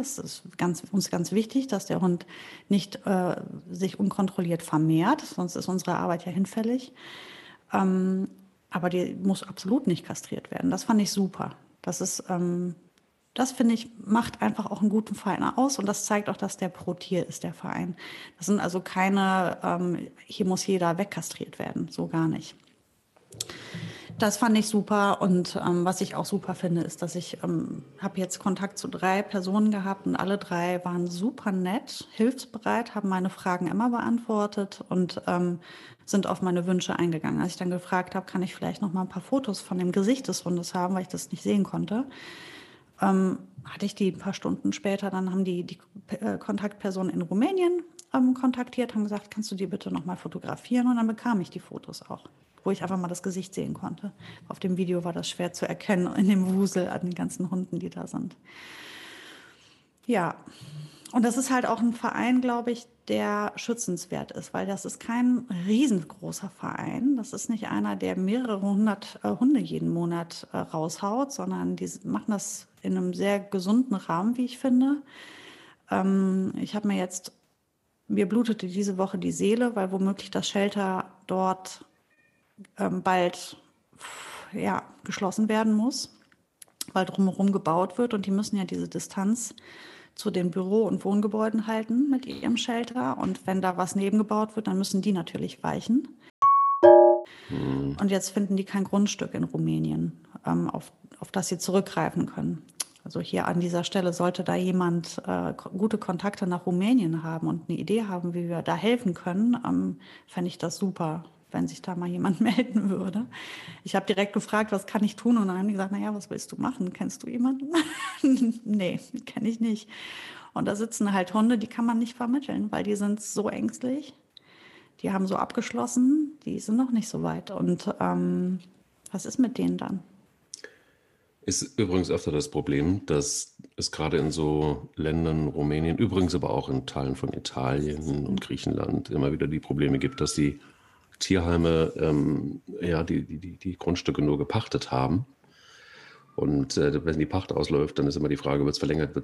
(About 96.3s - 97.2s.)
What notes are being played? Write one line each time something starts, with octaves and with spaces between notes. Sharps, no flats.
C#6
F4 D5 D#5 G#5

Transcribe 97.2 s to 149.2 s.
Mhm. Und jetzt finden die kein Grundstück in Rumänien, ähm, auf, auf das sie zurückgreifen können. Also hier an dieser Stelle sollte da jemand äh, gute Kontakte nach Rumänien haben und eine Idee haben, wie wir da helfen können, ähm, fände ich das super, wenn sich da mal jemand melden würde. Ich habe direkt gefragt, was kann ich tun? Und dann haben die gesagt, naja, was willst du machen? Kennst du jemanden? nee, kenne ich nicht. Und da sitzen halt Hunde, die kann man nicht vermitteln, weil die sind so ängstlich. Die haben so abgeschlossen, die sind noch nicht so weit. Und ähm, was ist mit denen dann? Ist übrigens öfter das Problem, dass es gerade in so Ländern, Rumänien, übrigens aber auch in Teilen von Italien und Griechenland immer wieder die Probleme gibt, dass die Tierheime ähm, ja die, die, die Grundstücke nur gepachtet haben. Und äh, wenn die Pacht ausläuft, dann ist immer die Frage, wird es verlängert, wird